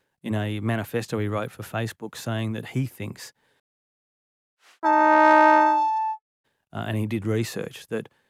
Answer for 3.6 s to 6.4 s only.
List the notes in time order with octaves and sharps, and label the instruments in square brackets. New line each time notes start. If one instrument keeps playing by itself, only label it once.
[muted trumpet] D#4 [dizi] A5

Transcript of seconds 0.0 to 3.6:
in a manifesto he wrote for Facebook saying that he thinks,